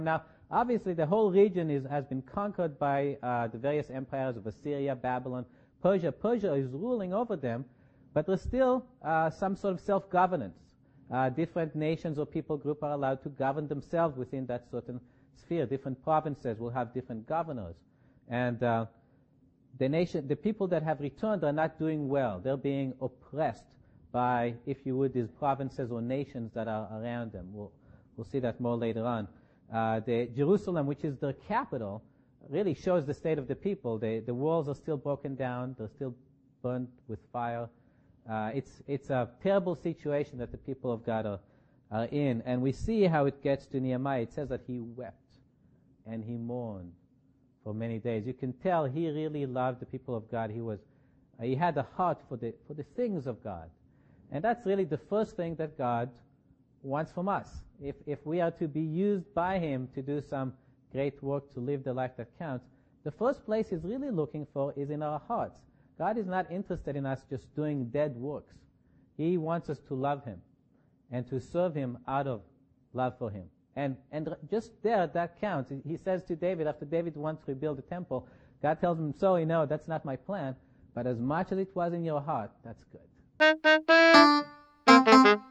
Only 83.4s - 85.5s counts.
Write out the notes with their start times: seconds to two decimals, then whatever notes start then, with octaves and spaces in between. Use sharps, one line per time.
83.41 D#4
83.66 D#4
83.89 E4
84.14 D4
84.88 A#3 C4
85.07 A3
85.12 C4
85.25 G#3